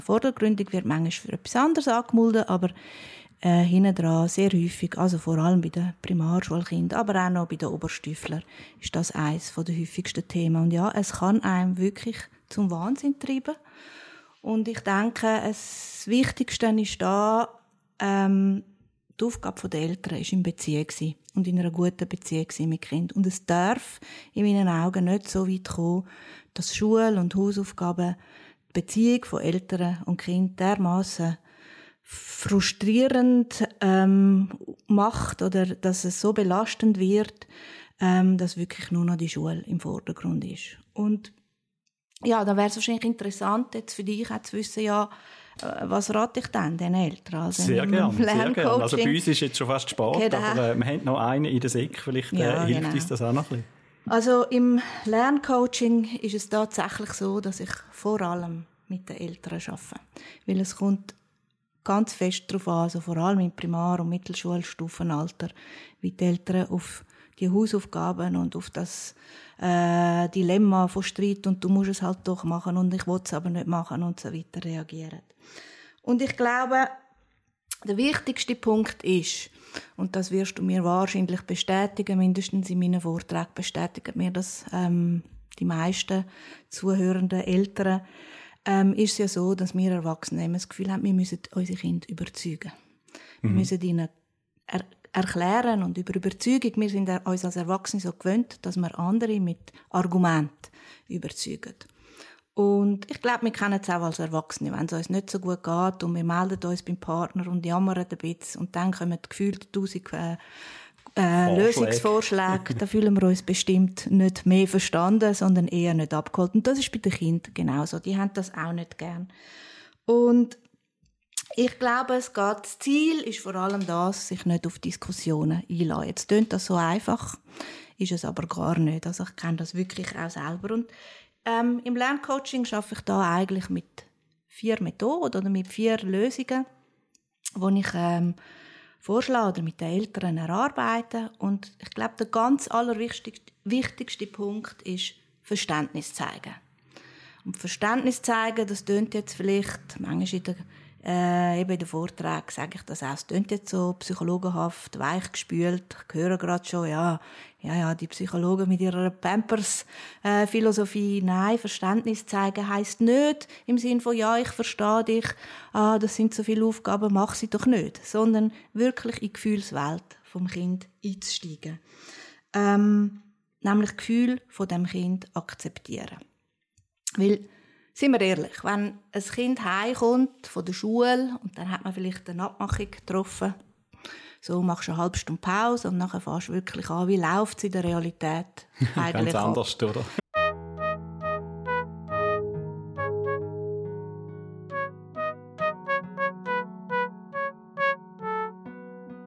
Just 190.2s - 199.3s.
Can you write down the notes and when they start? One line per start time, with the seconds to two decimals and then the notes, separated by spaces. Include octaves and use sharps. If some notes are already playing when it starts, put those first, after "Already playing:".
190.35 E2 D#5
190.80 A3 D#5
191.23 E2 D#5
191.67 A3 B4
192.10 G#2 D#5
192.54 D#3
192.97 G#2 C#5
193.26 C#5
193.41 G#2
193.85 F#3
194.28 F#4
194.72 B3 C#5
195.16 B3 D#5
195.60 F#3 D#5
195.89 C#5
196.03 F#3
196.18 C#5
196.47 A3 B4
196.91 F#3 B4
197.34 F#3 C#5
197.78 F#3 C#5
198.22 F#3 A4
198.65 B3
199.09 B3